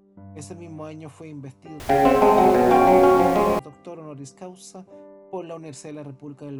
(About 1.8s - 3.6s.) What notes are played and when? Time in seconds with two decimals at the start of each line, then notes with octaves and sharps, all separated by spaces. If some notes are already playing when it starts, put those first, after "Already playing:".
1.89 C#3 F5 G5
2.05 C4 E5 F#5
2.21 G#3 G5 A5
2.38 F#3 F#5 G#5
2.55 B2
2.70 C#4 F5 G5
2.87 F#3
3.03 C#4
3.20 F3
3.36 G#3